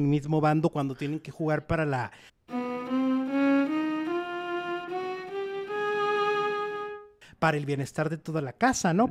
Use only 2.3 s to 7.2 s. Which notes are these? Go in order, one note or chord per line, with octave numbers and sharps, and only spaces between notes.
B3
C4
C#4
D#4
F4
F#4
G4
G#4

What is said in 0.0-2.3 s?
mismo bando cuando tienen que jugar para la